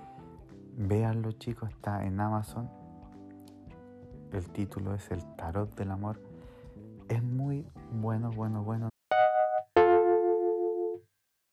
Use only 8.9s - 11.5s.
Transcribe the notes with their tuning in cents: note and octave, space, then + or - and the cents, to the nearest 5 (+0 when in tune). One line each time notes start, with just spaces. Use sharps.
D#5 +0 F#5 +0
F4 +15 A4 +0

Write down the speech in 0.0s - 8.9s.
Véanlo chicos, está en Amazon el título es El Tarot del Amor. Es muy bueno, bueno, bueno.